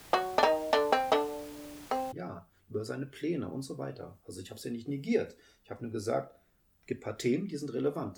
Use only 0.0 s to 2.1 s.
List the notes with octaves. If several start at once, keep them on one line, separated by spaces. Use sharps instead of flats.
F#3 F#4
D4
D#3 D#4
D3 D4
C4
D3 D4
C4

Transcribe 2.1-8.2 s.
Ja, über seine Pläne und so weiter. Also ich habe es ja nicht negiert. Ich habe nur gesagt, es gibt ein paar Themen, die sind relevant.